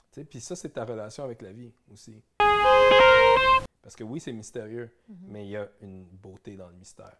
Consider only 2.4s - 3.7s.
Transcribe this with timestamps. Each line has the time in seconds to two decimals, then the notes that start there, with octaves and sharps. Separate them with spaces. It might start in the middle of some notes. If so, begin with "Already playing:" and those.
Already playing: G#4
2.64 C5
2.92 G#4
3.00 A#4
3.37 C5